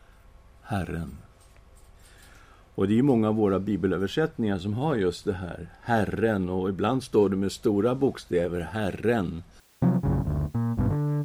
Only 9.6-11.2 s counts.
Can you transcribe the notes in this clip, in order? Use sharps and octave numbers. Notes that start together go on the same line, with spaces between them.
C3 F3 F#3
A#1 F#2 C#3
F#1 D2
A#2
G#1 G2 B2
D3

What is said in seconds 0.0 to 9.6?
Herren. Och det är många av våra bibelöversättningar som har just det här, Herren, och ibland står det med stora bokstäver, Herren,